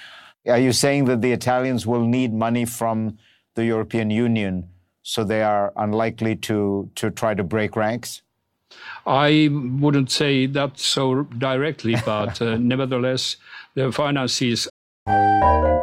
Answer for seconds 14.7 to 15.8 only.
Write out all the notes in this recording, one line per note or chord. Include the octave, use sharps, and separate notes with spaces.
G#2 G5
D#2 D5 E5 B5
C5 F5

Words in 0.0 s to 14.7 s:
are you saying that the Italians will need money from the European Union, so they are unlikely to, to try to break ranks? I wouldn't say that so directly, but uh, nevertheless, the finances